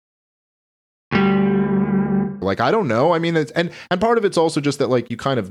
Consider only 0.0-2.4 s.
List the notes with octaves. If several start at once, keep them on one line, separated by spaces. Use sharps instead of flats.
D2 G3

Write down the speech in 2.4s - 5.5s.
Like I don't know. I mean, it's, and and part of it's also just that like you kind of